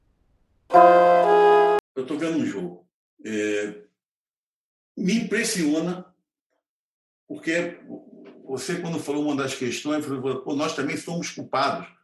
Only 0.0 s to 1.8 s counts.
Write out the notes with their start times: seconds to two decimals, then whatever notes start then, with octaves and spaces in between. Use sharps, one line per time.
0.74 F3 E4 C5 D#5
1.27 G#4